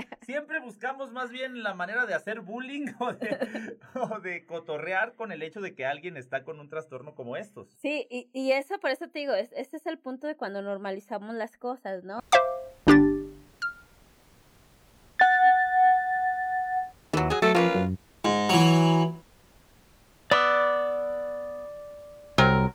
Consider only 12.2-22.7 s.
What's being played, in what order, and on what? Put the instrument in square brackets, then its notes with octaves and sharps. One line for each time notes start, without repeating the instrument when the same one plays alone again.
[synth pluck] C5 E5 F5 D6
G1 D4 G4 A6
F6
[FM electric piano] F#5 A6
[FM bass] D#2 [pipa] E3 F#3
[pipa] F#3 G#4
[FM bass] F#3 [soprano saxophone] A3 [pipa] A4
[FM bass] F3 [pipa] A#3 C#4 B4 [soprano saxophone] F4
[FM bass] F#2
[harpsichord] G#2
E3 F#3
[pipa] B3 [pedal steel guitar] D5 D6 E6
[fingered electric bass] C2 [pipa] F#3 C4 A#4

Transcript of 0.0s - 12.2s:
siempre buscamos más bien la manera de hacer bullying o de, o de cotorrear con el hecho de que alguien está con un trastorno como estos. Sí, y, y eso, por eso te digo, es, este es el punto de cuando normalizamos las cosas, ¿no?